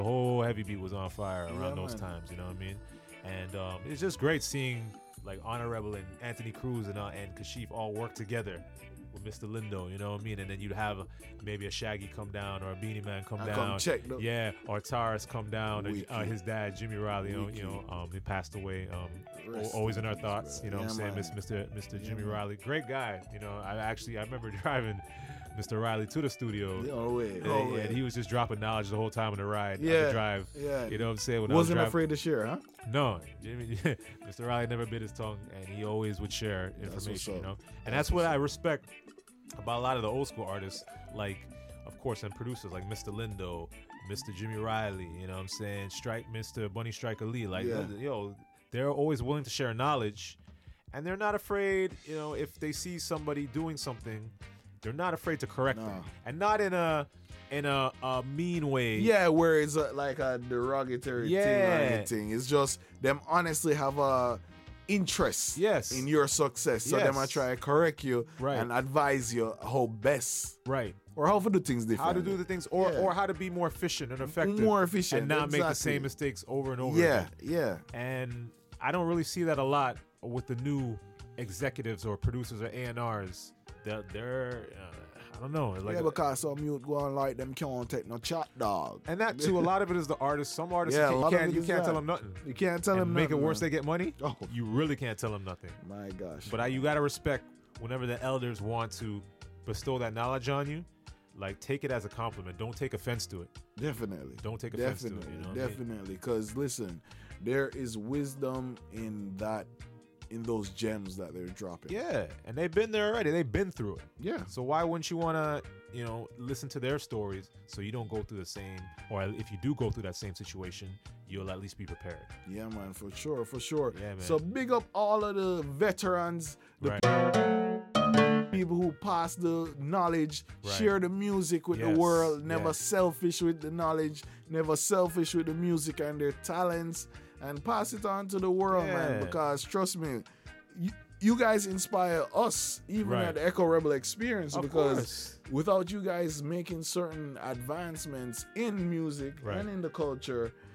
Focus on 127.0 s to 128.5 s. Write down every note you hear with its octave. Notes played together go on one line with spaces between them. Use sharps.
B2 F3
F#3 A3
D2 D#5
D3 A3